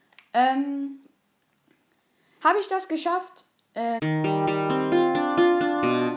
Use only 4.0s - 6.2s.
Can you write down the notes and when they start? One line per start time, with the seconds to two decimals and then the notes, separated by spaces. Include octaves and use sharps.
4.02 D#3
4.24 G3
4.47 G3
4.69 C4
4.92 F4
5.15 D4
5.37 F4
5.61 D4
5.83 B2